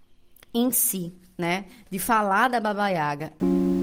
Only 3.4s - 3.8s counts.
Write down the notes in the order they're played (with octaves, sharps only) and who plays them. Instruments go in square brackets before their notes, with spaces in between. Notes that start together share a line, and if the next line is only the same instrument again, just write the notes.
[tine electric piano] F#3 C#4 F4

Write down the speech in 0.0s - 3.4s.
em si, né? De falar da Baba Yaga.